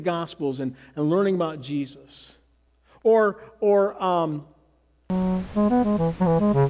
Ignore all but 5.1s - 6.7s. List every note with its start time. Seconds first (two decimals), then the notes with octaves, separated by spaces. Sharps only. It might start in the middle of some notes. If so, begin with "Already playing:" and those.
Already playing: F#3
5.56 G#3
5.70 B3
5.84 G#3
5.98 E3
6.21 F#3
6.26 E3
6.40 G#3
6.54 C#3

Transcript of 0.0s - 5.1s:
Gospels and, and learning about Jesus. Or, or um,